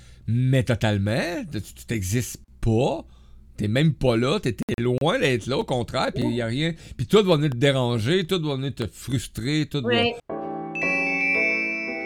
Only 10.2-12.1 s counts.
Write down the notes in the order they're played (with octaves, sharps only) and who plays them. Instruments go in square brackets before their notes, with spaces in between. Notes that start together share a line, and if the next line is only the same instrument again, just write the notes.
[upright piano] E3 A3 D4 G4 C#5
[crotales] E7
[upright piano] F#3 C#4 G4 C#5 [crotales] B6 D7
[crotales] C#7
D7
[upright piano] A3 E4 B4 [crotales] C#7 E7
[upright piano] B3 E4 G4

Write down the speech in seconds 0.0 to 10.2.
Mais totalement. Tu t'existes pas. T'es même pas là. T'étais loin d'être là, au contraire. Puis il y a rien. Puis tout va venir te déranger, tout va venir te frustrer, tout